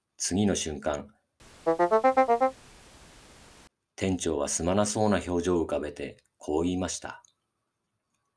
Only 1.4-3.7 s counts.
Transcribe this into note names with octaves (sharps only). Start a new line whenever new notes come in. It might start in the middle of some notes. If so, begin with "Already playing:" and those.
E3
F3
A3
C4
C4
A#3
C4